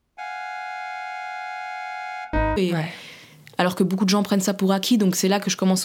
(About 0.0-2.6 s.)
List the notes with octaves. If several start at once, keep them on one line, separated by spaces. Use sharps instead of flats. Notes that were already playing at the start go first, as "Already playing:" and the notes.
F5 F#5 G#5
G#1 D#4 B4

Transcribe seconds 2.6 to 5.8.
Et... Ouais. Alors que beaucoup de gens prennent ça pour acquis, donc c'est là que je commence